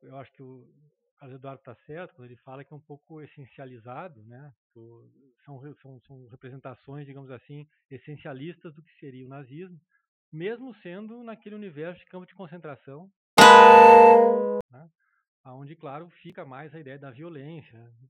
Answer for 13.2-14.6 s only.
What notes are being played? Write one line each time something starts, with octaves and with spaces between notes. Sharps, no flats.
G#3 A#3 B4 A5